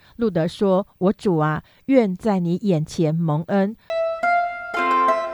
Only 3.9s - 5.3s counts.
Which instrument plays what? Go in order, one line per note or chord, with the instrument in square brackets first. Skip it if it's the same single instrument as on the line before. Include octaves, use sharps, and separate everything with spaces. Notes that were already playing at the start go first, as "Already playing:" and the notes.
Already playing: [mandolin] E5
F5
C4 F4 A4 F5
G5
E5